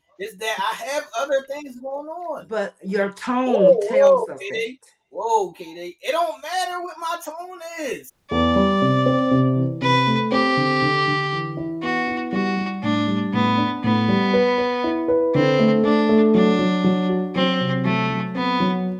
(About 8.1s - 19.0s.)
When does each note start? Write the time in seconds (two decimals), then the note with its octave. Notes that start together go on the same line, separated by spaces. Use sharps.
8.31 E2 D5
8.56 G3
8.82 C3
9.06 C4
9.31 C3
9.56 E3
9.82 C3 B4
10.07 A3
10.31 C4 G4
10.57 D3
10.82 D3
11.07 D3
11.32 E3
11.57 E4
11.82 B3 F#4
12.07 E4
12.32 G3 F#4
12.57 G3
12.82 A2 D4
13.07 G3
13.33 A2 B3
13.58 D4
13.83 A2 B3
14.08 G3
14.33 B4
14.58 B4
14.84 E4
15.08 B4
15.34 D3 C4
15.59 A3
15.84 A3 D4
16.09 A3
16.34 F#3 D4
16.59 F#3
16.84 F#3
17.09 F#4
17.35 F#3 C4
17.61 C3
17.85 F#3 A3
18.10 F#3
18.35 B3 C4
18.60 F#3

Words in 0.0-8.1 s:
It's that I have other things going on. But your tone whoa, tells whoa, us KD. that. Whoa, KD. It don't matter what my tone is.